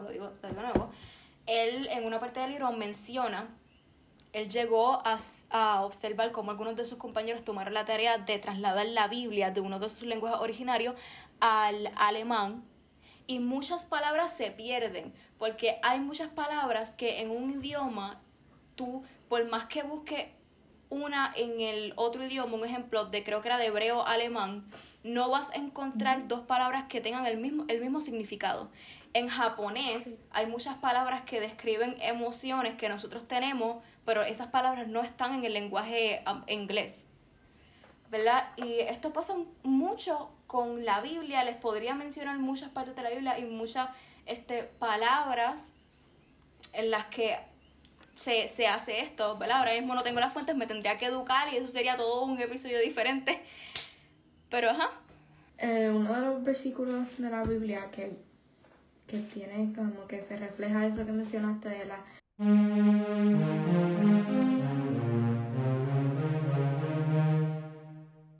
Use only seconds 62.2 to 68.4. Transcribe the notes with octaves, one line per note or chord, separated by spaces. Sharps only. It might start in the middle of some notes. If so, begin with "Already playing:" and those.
G#3
G#3
G#3
D#3
F3
G#3
C4
C#3
A#2
C3
C#3
D#3
C#3
D#3
D#3